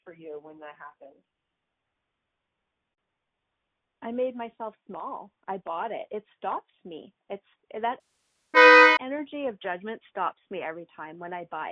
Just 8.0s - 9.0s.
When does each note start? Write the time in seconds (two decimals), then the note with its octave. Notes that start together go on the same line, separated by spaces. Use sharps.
8.56 D#4 B4